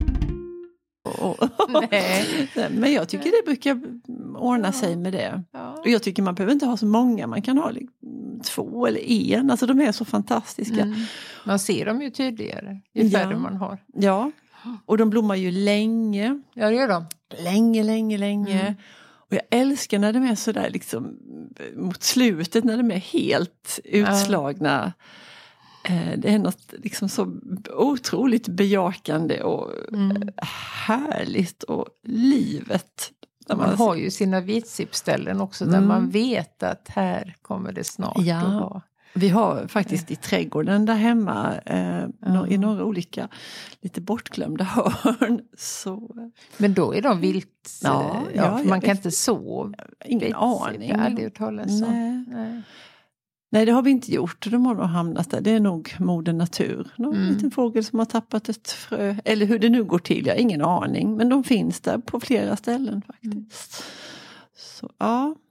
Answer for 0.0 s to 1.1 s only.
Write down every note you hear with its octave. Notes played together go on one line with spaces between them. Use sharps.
D#4
C4
E4
D#4
F4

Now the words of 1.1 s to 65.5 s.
Och, och Nej. Men jag tycker det brukar ordna sig med det. Ja. Och jag tycker man behöver inte ha så många, man kan ha två eller en. Alltså de är så fantastiska. Mm. Man ser dem ju tydligare ju färre ja. man har. Ja, och de blommar ju länge. Ja det gör de. Länge, länge, länge. Mm. Och jag älskar när de är sådär liksom mot slutet när de är helt utslagna. Ja. Eh, det är något liksom så otroligt bejakande och mm. härligt och livet. Man, man har ju sina vitsippställen också där mm. man vet att här kommer det snart ja. att vara. Vi har faktiskt i trädgården där hemma eh, ja. i några olika lite bortglömda hörn. Så. Men då är de vilt... Ja, ja, man kan inte så. Ingen aning. Jag har aldrig hört talas om. Nej. Nej det har vi inte gjort, de har nog hamnat där. Det är nog moder natur. Någon mm. liten fågel som har tappat ett frö. Eller hur det nu går till, jag har ingen aning. Men de finns där på flera ställen faktiskt. Mm. Så, ja.